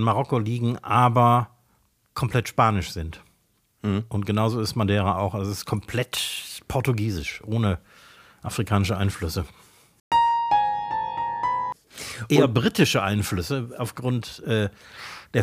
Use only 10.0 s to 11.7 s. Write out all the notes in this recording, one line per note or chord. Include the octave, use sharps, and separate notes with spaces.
A#5
G#5
A5
A#5
B5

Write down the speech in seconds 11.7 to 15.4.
Eher britische Einflüsse aufgrund äh, der